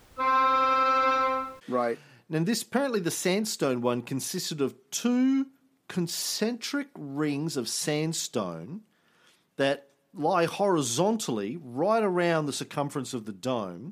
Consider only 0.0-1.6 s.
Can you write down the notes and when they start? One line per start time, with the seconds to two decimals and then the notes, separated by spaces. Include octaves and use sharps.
0.19 C4 C5 E6